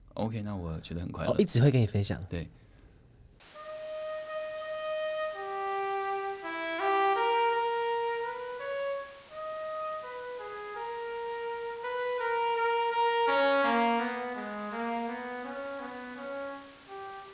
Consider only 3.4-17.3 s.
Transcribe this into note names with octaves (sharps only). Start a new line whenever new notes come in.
D#5
D#5
D#5
G4
E4
G4
A#4
A#4
B4
C#5
D#5
B4
G#4
A#4
B4
A#4
A#4
A#4
C#4
A#3
B3
G#3
A#3
B3
C#4
B3
C#4
G4